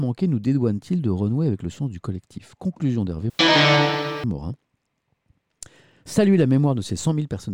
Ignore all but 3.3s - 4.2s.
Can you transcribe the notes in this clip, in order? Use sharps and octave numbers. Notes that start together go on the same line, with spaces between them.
E3
D#4
D3